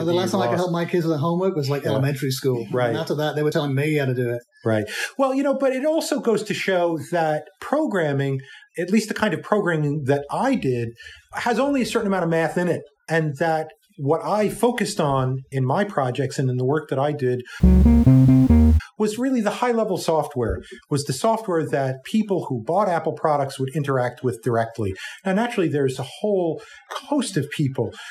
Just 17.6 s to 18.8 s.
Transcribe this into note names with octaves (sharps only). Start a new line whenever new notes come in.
C#2 F#3
A#3
C3 C4
C4
D#2 A#3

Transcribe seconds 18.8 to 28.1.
was really the high level software, was the software that people who bought Apple products would interact with directly. Now, naturally, there's a whole host of people